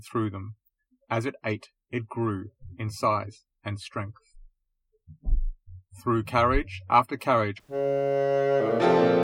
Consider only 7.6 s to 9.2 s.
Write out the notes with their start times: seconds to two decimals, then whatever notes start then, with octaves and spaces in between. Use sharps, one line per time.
7.71 C#3
8.61 A2
8.70 A#2
8.79 C3 F3 C4 F4 A4
8.98 A#2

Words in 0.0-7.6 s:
through them. As it ate, it grew in size and strength. Through carriage after carriage